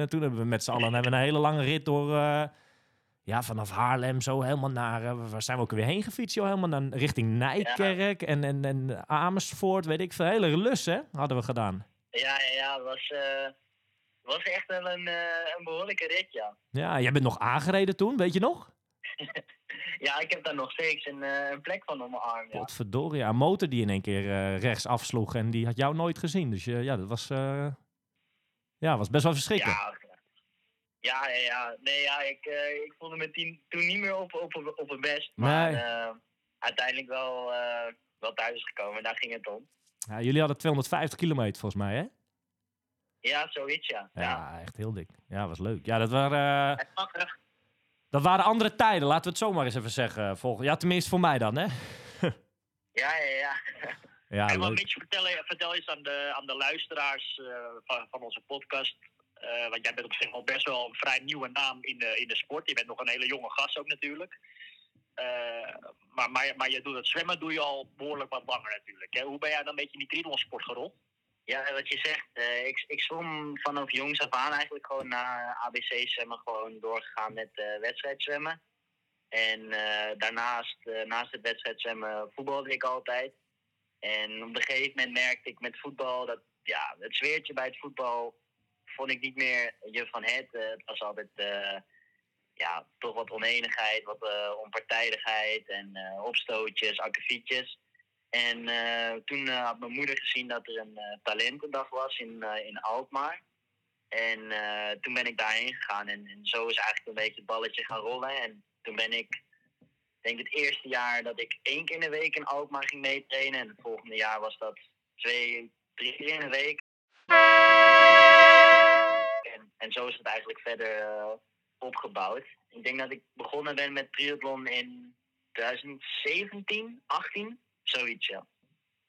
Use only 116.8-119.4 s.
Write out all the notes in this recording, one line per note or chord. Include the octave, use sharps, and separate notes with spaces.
E4 C#5 E5